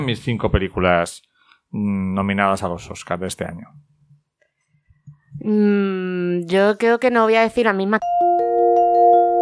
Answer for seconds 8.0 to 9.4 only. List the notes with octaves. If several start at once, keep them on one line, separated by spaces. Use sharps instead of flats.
F5
F4
A#4
F4
F5
A#4
F4